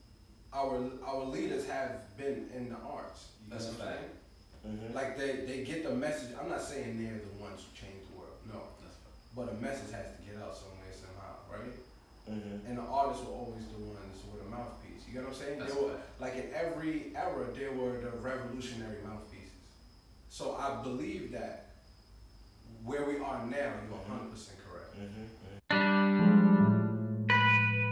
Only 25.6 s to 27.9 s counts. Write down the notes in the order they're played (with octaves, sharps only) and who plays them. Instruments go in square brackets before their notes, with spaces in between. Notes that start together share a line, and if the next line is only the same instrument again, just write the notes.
[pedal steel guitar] G3 D4
[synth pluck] F3 G#3
A2
[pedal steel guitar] B4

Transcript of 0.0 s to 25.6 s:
our our leaders have been in the arts. You That's know a fact. saying? Mhm. Like they, they get the message. I'm not saying they're the ones who change the world. No, but a message has to get out some way somehow, right? Mhm. And the artists were always the ones with a mouthpiece. You get what I'm saying? That's There were, right. like in every era, there were the revolutionary mouthpieces. So I believe that where we are now, you're 100 percent correct Mhm.